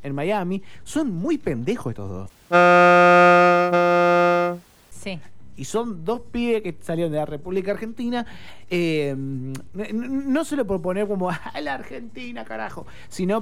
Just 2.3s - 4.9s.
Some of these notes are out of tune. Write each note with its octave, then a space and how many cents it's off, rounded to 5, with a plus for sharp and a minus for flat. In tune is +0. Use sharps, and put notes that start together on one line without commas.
F3 +20
F3 +5